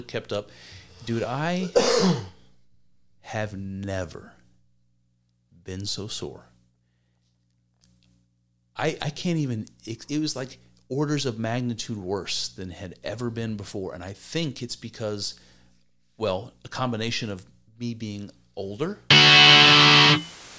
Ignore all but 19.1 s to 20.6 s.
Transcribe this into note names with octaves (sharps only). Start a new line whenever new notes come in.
D3 F#4